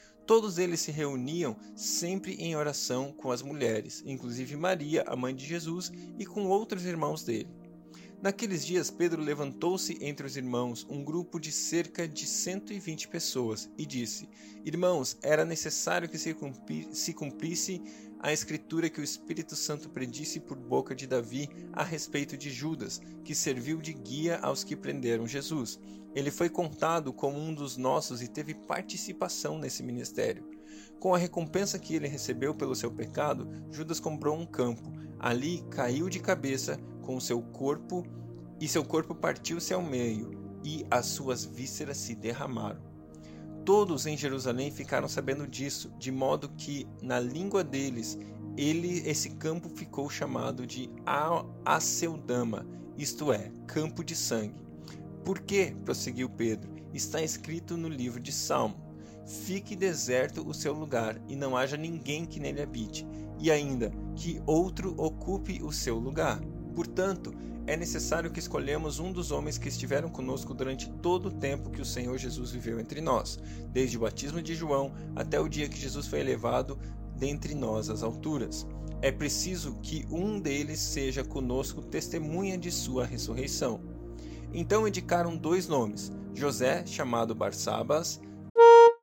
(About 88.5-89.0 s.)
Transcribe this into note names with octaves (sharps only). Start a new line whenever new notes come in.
A#4